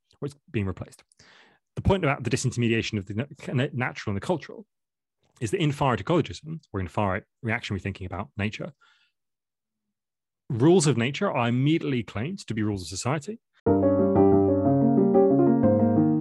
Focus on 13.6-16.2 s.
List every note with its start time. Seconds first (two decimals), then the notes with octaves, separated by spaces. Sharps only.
13.66 G2 A#4
13.83 C#4
13.99 G3
14.15 G2 G4
14.32 G2
14.48 C#4
14.65 C#3
14.81 A#3
14.97 G3
15.14 C#4 G4
15.30 C#3
15.39 F4
15.46 A#3
15.63 G#2 C5
15.79 A#3
15.96 D#3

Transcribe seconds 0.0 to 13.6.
or it's being replaced. The point about the disintermediation of the natural and the cultural is that in far ecologism, or in far reactionary thinking about nature, rules of nature are immediately claimed to be rules of society,